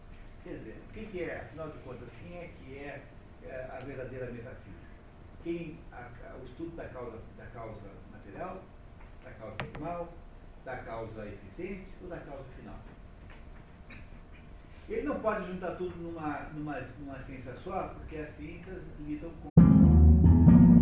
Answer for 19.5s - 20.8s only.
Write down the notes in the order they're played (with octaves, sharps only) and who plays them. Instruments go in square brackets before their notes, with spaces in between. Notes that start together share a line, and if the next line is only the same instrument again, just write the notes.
[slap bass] E3 G#3 C4
D#2 F#3
E2 G#2
G#1 F3 A#3 B3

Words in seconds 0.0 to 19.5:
Quer dizer, o que, é, afinal de contas, quem é que é, é a verdadeira metafísica? quem, a, o estudo da causa, da causa material, da causa formal, da causa eficiente ou da causa final. Ele não pode juntar tudo numa, numa, numa ciência só, porque as ciências lidam com